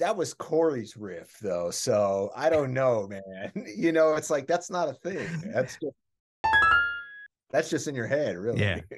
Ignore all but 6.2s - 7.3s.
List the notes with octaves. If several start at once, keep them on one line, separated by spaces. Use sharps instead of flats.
A5
G#6
E6
F6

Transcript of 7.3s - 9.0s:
that's just in your head, really. Yeah.